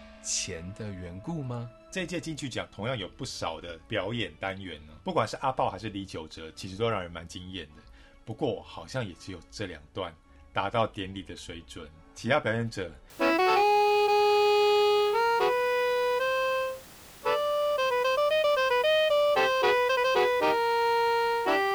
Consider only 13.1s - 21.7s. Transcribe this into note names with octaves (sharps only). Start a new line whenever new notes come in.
B3 C#4 E4
F#4
A4
G#4
G#4
A#4
F#4 G#4 B4
C5
A4 B4 D5
C5
B4
C5
D5
D#5
D5
C5
B4
D#5
D5
G4 A4 C5
F#4 G#4 B4
C5
B4
C5
F#4 G#4 B4
D#4 G4 A#4
D4 E4 G4